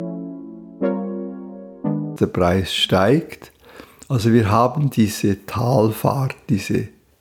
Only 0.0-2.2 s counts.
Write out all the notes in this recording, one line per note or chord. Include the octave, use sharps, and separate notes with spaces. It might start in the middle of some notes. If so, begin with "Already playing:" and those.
Already playing: F3 A3 C#4 E4
G3 C4 F4 A#4 C#5
D#3 G#3 B3 D4